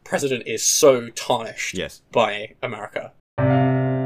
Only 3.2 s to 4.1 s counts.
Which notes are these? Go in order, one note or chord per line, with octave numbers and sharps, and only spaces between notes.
C3 D5
F5